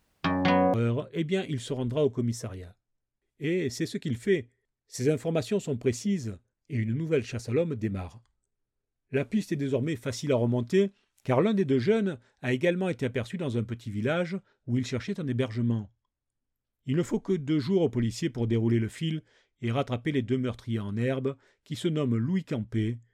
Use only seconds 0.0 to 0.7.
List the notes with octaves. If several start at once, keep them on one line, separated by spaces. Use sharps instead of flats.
F#2
F#3 B3